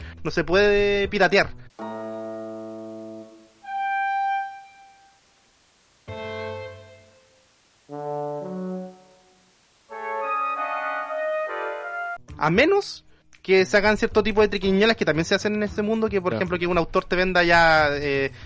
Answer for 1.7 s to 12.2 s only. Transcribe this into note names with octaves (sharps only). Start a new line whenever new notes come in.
A2 A#5
G5
G2 A3 C5
D3
F#3
A3 G#4 A4 C#5
C#4 D5 D#6
C#4 D4 D#5 F5 F#5
D#5
F4 G4 A4 B4 D5
F5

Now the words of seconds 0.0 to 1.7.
no se puede piratear,